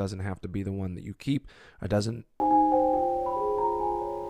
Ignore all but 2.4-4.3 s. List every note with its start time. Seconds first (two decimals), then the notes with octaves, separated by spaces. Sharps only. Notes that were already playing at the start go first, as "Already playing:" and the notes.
Already playing: D#4 G4 C5 G#5
2.50 D#4 G#5
2.72 C5 G5
2.93 F4 G5
3.15 C#5
3.26 B5
3.36 G#4
3.58 F4 A#5
3.80 F4 G#5
4.01 C#5